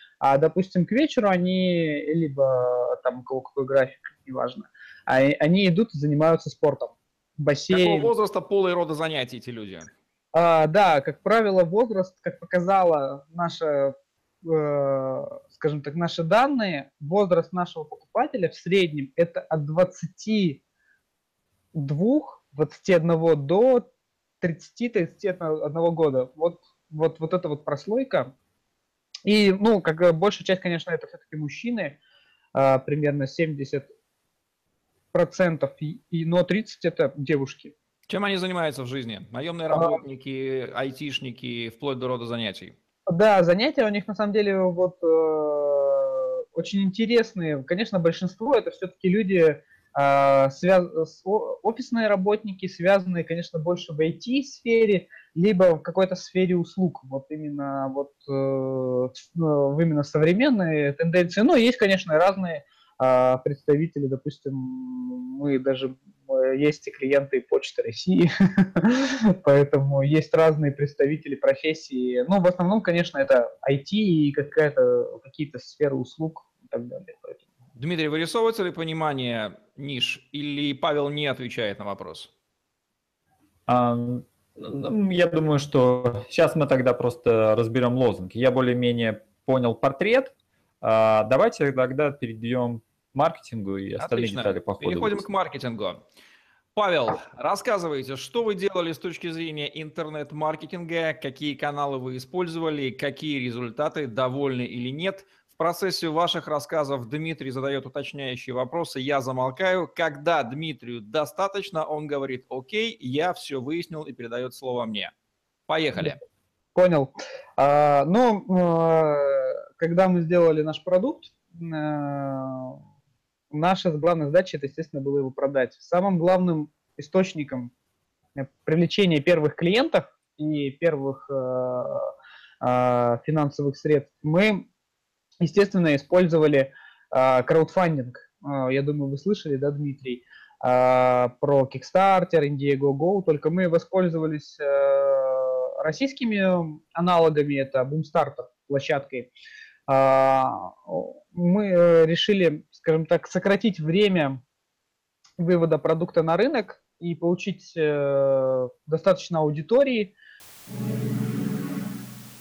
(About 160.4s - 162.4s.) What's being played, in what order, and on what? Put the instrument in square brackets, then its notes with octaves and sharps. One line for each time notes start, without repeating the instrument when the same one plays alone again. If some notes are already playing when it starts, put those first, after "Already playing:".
[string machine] B2 D3 F#3 G#3 A3 C#4